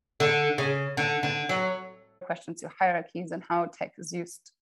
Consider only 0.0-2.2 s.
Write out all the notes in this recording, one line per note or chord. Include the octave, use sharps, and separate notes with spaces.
D3
C#3
D3
D3
F#3